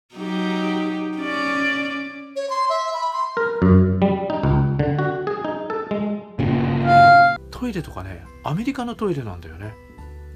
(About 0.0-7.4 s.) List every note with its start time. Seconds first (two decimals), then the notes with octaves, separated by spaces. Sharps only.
0.15 F#3 D#4 G4
1.18 C#4 D5
2.36 C#5
2.50 C6
2.70 E5
2.94 B5
3.13 C6
3.37 A#4
3.62 F#2
4.02 G3
4.30 D#4
4.43 C#2
4.79 D3
4.99 F#4
5.27 G#4
5.45 D#4
5.70 A4
5.91 G#3
6.39 G1 A#2 C#3
6.85 F5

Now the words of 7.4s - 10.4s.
トイレとかねアメリカのトイレなんだよね。